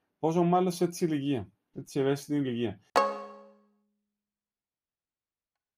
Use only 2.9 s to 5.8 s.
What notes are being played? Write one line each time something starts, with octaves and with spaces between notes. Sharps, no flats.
G#3 C#5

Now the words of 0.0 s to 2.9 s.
Πόσο μάλλον σε έτσι ηλικία. Έτσι ευαίσθητη ηλικία.